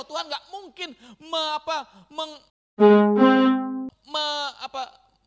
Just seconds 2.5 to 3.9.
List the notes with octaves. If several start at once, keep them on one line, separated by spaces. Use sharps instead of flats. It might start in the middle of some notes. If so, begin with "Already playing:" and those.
G#3
C4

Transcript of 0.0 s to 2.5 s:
Tuhan nggak mungkin me, apa, meng,